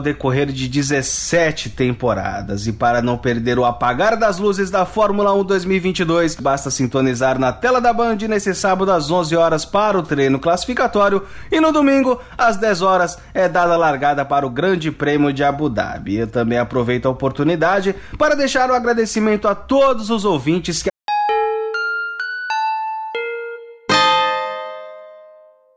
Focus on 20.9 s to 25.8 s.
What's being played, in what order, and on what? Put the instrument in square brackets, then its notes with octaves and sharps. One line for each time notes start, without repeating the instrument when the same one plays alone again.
[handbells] G#5
A4
F6
F#6
A5
A#4
[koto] C5 D#5 A5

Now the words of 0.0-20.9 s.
decorrer de 17 temporadas. E para não perder o apagar das luzes da Fórmula 1 2022, basta sintonizar na tela da Band nesse sábado às 11 horas para o treino classificatório e no domingo às 10 horas é dada a largada para o Grande Prêmio de Abu Dhabi. Eu também aproveito a oportunidade para deixar o um agradecimento a todos os ouvintes que